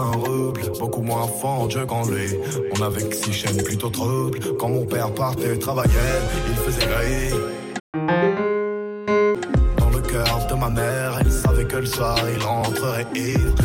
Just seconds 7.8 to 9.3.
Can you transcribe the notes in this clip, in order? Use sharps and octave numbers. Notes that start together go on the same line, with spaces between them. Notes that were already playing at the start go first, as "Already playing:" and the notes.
D#3
F3
G3
G#3
G#3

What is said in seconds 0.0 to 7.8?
un rouble. Beaucoup moins Dieu qu'en lui. On avait six chaînes plutôt troubles. Quand mon père partait travailler, il faisait gris.